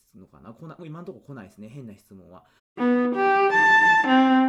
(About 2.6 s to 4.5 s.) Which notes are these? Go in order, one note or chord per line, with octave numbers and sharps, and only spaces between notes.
B3
G4
A5
C4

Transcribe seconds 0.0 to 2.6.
のかな？来な今のところ来ないですね。変な質問は。